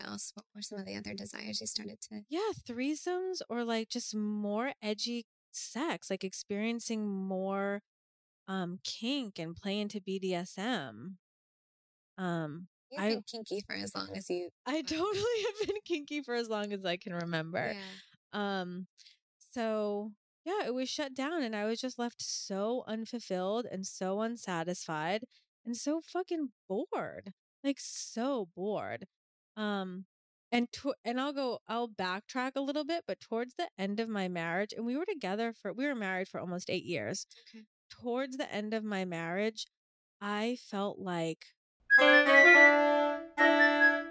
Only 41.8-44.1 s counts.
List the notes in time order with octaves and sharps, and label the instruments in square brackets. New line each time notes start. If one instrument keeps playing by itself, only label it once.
[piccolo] G#6
[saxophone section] C4 D4
[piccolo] G#6
A6
[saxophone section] C#4 D#4
[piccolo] B6
[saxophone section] F4
D4 E4
[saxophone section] D4 E4 [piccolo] A#6
[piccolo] A6
G#6